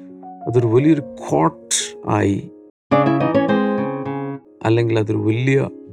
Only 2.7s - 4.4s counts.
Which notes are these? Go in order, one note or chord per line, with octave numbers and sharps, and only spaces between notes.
C#3 D4 D5
E4 E5
E3 D#4 D#5
C#4 C#5
G#3 C4 C5
C#3
C#3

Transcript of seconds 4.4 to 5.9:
അല്ലെങ്കിൽ അതൊരു വലിയ